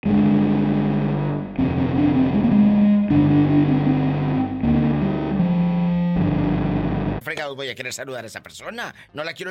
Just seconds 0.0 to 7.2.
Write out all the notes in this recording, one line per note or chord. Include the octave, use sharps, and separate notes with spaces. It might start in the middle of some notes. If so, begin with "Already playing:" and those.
G1 G2 D3 G#3
G1 F2 C3 C4
C4
D4
C4
G#3
A#3
G#3
G1 G2 D3 D4
D4
D4
C4
C4
D2 D3 A#3
G3
F3
G#1 G2 D3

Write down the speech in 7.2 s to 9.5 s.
fregados voy a querer saludar a esa persona? No la quiero